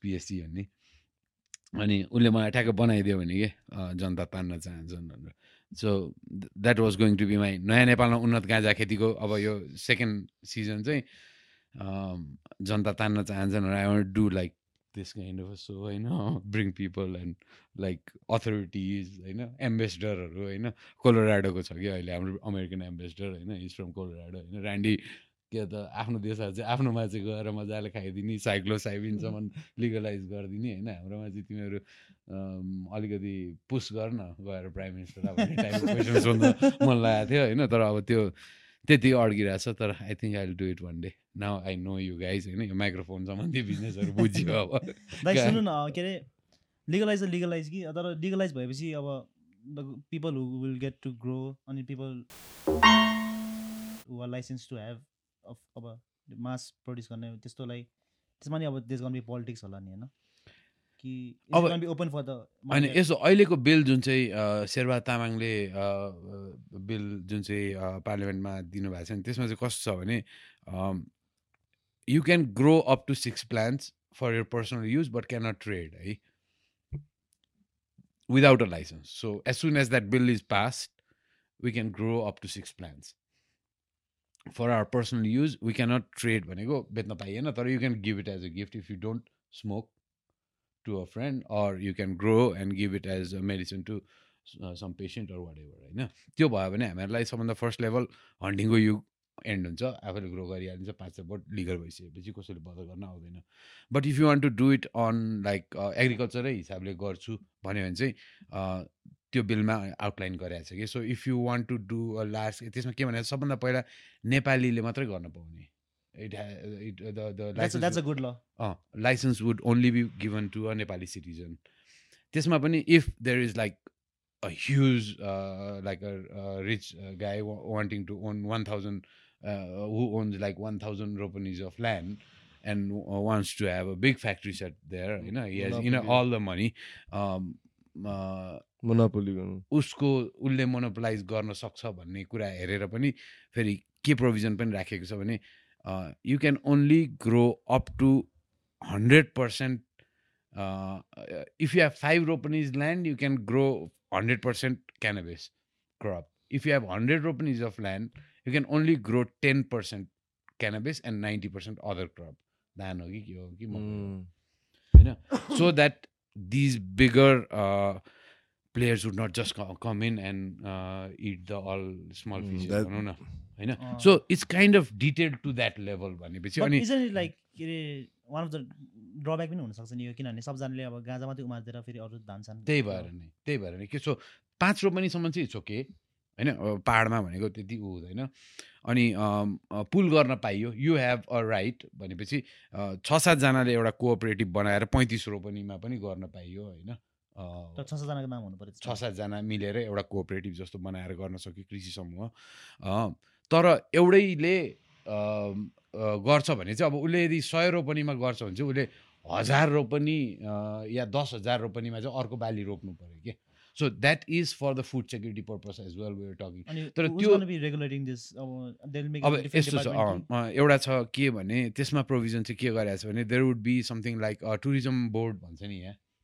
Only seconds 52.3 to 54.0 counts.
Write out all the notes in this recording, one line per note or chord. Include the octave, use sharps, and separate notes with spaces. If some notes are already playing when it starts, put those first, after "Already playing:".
D#2
A3 A#5 C6 C#6